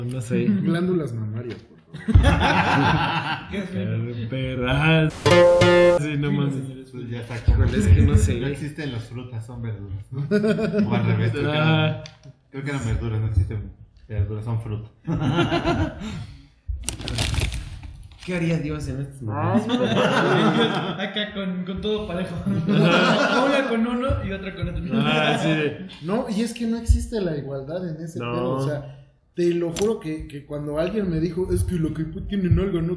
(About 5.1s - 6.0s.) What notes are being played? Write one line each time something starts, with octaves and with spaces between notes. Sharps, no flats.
D3
F3
F3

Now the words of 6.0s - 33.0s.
sí, no mames. Pues ya está es que no sé. No existen las frutas, son verduras. ¿no? O al revés, creo que, Ah. eran, creo que eran verduras, no existen verduras, son. ¿Qué haría Dios en estos momentos? Acá con, con todo parejo. Una con uno y otra con otro. Ah, sí. de- No, y es que no existe la igualdad en ese No. pedo. O sea, te lo juro que, que cuando alguien me dijo, es que lo que tiene nalga no